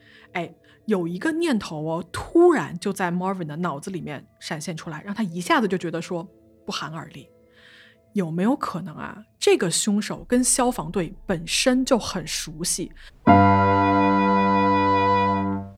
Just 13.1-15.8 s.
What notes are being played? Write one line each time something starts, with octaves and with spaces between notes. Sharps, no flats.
G2 B4 F5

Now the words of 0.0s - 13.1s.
哎，有一个念头哦，突然就在 Marvin 的脑子里面闪现出来，让他一下子就觉得说 不寒而栗。有没有可能啊？这个凶手跟消防队本身就很熟悉，